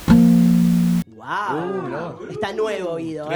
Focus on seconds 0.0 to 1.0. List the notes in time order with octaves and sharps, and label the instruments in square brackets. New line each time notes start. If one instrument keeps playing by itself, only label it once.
[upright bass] F3 A#3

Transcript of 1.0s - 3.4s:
¡Wow! Está nuevo, Guido, ¿eh?